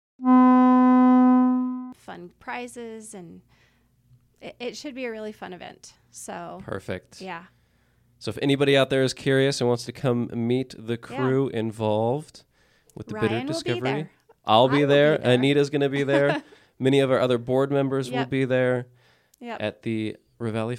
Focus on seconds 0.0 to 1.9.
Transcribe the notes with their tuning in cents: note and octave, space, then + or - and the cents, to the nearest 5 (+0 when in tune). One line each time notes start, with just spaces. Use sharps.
B3 +40